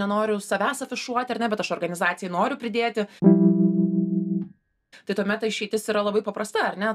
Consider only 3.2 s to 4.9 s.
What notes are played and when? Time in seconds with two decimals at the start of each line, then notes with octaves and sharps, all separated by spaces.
3.22 F3 G3 E4